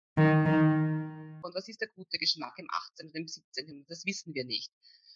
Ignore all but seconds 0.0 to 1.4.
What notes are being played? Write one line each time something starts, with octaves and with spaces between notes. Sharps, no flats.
D#3
D#3